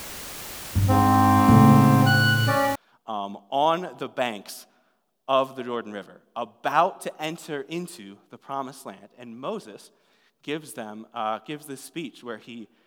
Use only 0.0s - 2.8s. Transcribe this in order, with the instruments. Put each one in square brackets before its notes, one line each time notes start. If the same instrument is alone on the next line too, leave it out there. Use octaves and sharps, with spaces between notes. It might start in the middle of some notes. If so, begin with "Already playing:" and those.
[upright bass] G2
[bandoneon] G#2 C4
[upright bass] A2 C#3
[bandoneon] F#6
C#4 D5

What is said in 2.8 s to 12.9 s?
um, on the banks of the Jordan River, about to enter into the promised land. And Moses gives them, uh, gives this speech where he